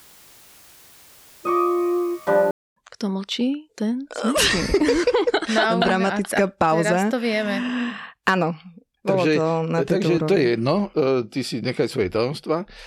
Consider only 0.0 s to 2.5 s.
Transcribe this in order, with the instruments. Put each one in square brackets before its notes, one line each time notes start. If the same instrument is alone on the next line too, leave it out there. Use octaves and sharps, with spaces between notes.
[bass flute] F4 [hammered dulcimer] D#5 C#6 D6
[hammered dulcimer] F3 G3 D4